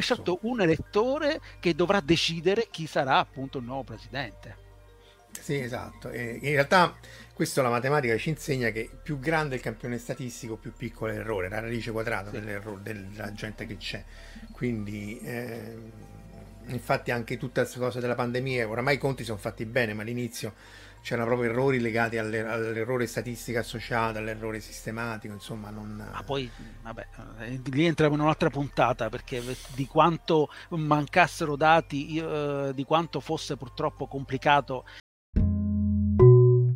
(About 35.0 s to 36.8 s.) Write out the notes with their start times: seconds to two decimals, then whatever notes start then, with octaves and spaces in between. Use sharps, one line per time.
35.36 F2 G#3
36.19 B2 F#4